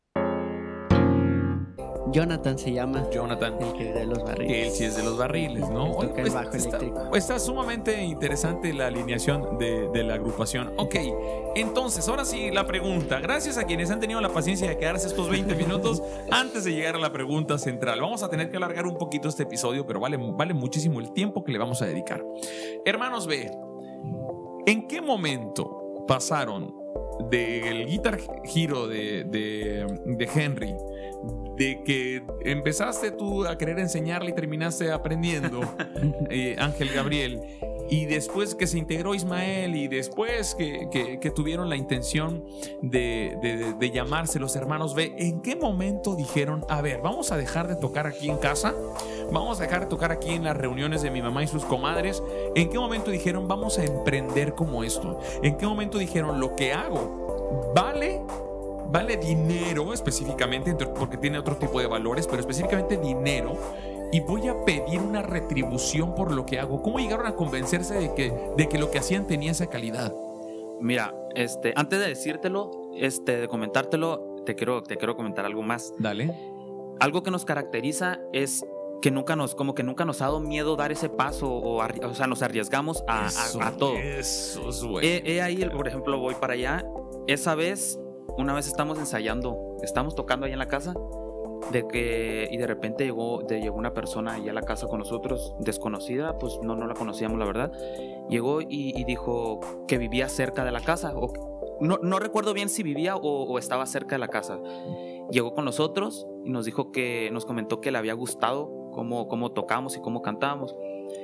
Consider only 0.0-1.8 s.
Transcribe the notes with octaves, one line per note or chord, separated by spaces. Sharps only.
F2 G#3 C#5
F#2 C3 D#3 F3 A#3 C#4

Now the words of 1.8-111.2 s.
Jonathan se llama. Jonathan. El que es de los barriles. él sí es de los barriles, ¿no? toca el bajo eléctrico. Está, sumamente interesante la alineación de, de, la agrupación. Ok, entonces, ahora sí, la pregunta. Gracias a quienes han tenido la paciencia de quedarse estos 20 minutos antes de llegar a la pregunta central. Vamos a tener que alargar un poquito este episodio, pero vale, vale muchísimo el tiempo que le vamos a dedicar. Hermanos B, ¿en qué momento pasaron del guitar giro de, de, de Henry de que empezaste tú a querer enseñarle y terminaste aprendiendo, eh, Ángel Gabriel, y después que se integró Ismael y después que, tuvieron la intención de, de, llamarse los hermanos B, ¿en qué momento dijeron, a ver, vamos a dejar de tocar aquí en casa? Vamos a dejar de tocar aquí en las reuniones de mi mamá y sus comadres. ¿En qué momento dijeron, vamos a emprender como esto? ¿En qué momento dijeron, lo que hago vale vale dinero específicamente, porque tiene otro tipo de valores, pero específicamente dinero y voy a pedir una retribución por lo que hago. ¿Cómo llegaron a convencerse de que, de que lo que hacían tenía esa calidad? Mira, este, antes de decírtelo, este, de comentártelo, te quiero, te quiero comentar algo más. Dale. Algo que nos caracteriza es que nunca nos, como que nunca nos ha dado miedo dar ese paso o, o sea, nos arriesgamos a, a, todo. Eso es bueno. He, ahí, por ejemplo, voy para allá. Esa vez, una vez estamos ensayando, estamos tocando ahí en la casa de que y de repente llegó, de, llegó una persona ahí a la casa con nosotros, desconocida, pues no, no la conocíamos la verdad, llegó y, dijo que vivía cerca de la casa, o, no, no recuerdo bien si vivía o, estaba cerca de la casa. Llegó con nosotros y nos dijo que, nos comentó que le había gustado cómo, cómo tocamos y cómo cantábamos.